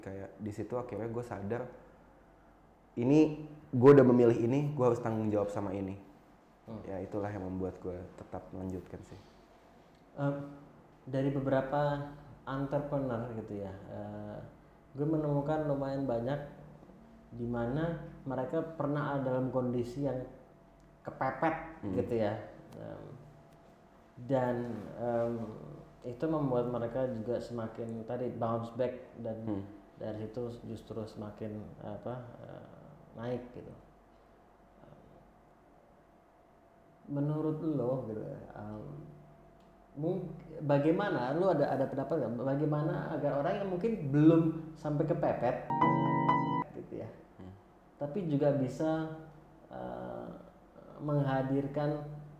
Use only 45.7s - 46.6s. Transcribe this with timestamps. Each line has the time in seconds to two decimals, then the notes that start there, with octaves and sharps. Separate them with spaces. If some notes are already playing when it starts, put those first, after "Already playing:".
Already playing: C#3 E3 A#3 G5 A#5
45.81 C#3 E3 A#3 C#4 B5
46.06 A#5
46.29 B5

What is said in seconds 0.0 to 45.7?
kayak di situ akhirnya gue sadar ini gue udah memilih ini gue harus tanggung jawab sama ini. Ya itulah yang membuat gue tetap melanjutkan sih. Eh, dari beberapa entrepreneur gitu ya, eh, gue menemukan lumayan banyak di mana mereka pernah ada dalam kondisi yang kepepet gitu ya, Em, dan em, itu membuat mereka juga semakin tadi bounce back dan dari situ justru semakin apa eh, naik gitu. menurut lo gitu um, bagaimana lu ada ada pendapat nggak? Bagaimana agar orang yang mungkin belum sampai kepepet